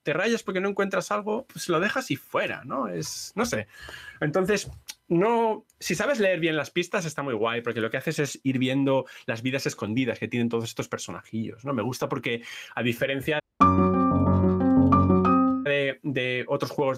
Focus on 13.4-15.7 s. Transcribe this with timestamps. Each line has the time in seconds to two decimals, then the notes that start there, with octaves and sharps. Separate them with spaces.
13.60 F#2 D6
13.78 F#3
13.94 C4
14.10 F#1
14.26 F#2
14.43 F#3
14.60 C4
14.76 F#1
14.92 F#2 D6
15.09 F#3
15.25 C4 D#6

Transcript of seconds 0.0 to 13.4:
te rayas porque no encuentras algo, pues lo dejas y fuera, ¿no? Es, no sé. Entonces, no, si sabes leer bien las pistas está muy guay, porque lo que haces es ir viendo las vidas escondidas que tienen todos estos personajillos, ¿no? Me gusta porque, a diferencia